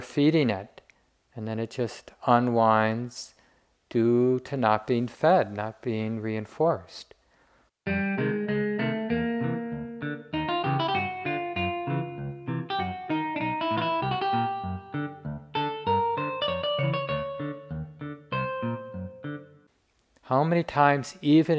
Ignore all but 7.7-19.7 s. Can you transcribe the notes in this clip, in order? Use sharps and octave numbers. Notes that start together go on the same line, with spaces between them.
F2 G3
C3 D#3 G#3
C#2 G#3
C3 D#3 A3
E2 A#3
C3 E3
D2
D3
D#2 D#4
F4
C#3 E3 G4
E4
G4
G2 F#4
D3 F4
F#2 F4
C#3 E3
C#2
C3 E3
G4
F#2 F#4
D#3 D#4
D4
B1 D#4
E4
A2
E3 F4
E4
C2 G4
F#4
G4
A#2
F#2
D3
D2
D3 A4
G2 A#4
D3 C5
D5
F2 C#5
D5
C#3 E3 C#5
C#5
D2 C#5
D3
D#2
D3
C2 C5
A#2
F#2
D3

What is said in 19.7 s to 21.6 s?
How many times, even